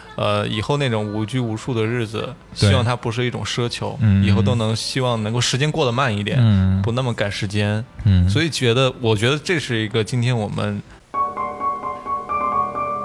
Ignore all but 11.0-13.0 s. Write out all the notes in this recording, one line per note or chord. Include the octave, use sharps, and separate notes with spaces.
C#6
C6
C#6
C6
C#6
D6
C6
C#6
D6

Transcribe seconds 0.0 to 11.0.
呃，以后那种无拘无束的日子，希望它不是一种奢求，嗯以后都能希望能够时间过得慢一点，嗯不那么赶时间。嗯，所以觉得，我觉得这是一个今天我们